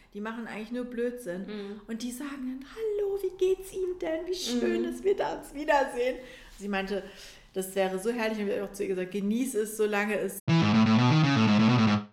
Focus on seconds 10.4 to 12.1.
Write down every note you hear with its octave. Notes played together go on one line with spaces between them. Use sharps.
E3
G#2
A2
A2
B2
D#3
C#3
A2
G#2
A2
B2
A2
G#2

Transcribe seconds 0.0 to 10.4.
Die machen eigentlich nur Blödsinn. Mhm. Und die sagen dann, hallo, wie geht's ihm denn? Wie schön, mhm. dass wir da uns wiedersehen. Sie meinte, das wäre so herrlich, und wir haben auch zu ihr gesagt, genieß es, solange es